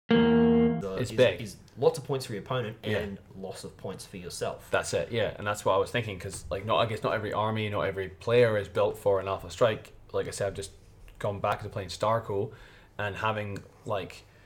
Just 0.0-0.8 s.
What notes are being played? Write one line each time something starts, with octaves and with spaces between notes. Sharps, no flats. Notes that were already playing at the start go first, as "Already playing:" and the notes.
E2 A#3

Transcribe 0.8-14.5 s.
a is, big. is lots of points for your opponent Yeah. and loss of points for yourself. That's it, yeah, and that's what I was thinking because, like, not I guess not every army, not every player is built for an alpha strike. Like I said, I've just gone back to playing Starco, and having like